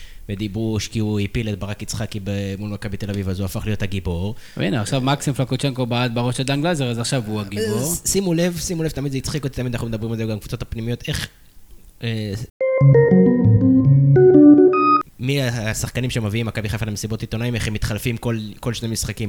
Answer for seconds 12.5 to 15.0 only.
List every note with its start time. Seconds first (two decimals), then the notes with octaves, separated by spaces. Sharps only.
12.61 C5
12.81 C#3
12.94 A#4
13.11 F#3
13.26 B3
13.45 A2
13.61 C4
13.85 C#3
14.16 F#4
14.34 D4
14.58 F#4
14.73 D#6